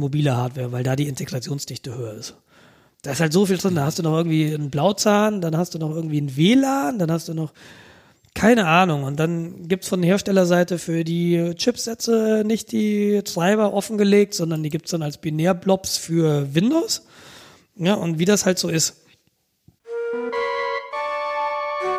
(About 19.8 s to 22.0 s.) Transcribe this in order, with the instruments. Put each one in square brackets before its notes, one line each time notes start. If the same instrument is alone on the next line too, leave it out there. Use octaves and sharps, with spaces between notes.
[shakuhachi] A#4
[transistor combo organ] B3
[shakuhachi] A#4 [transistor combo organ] C#5 B5 C6
[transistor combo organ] D5 C#6 [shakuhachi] A5
[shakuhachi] F#4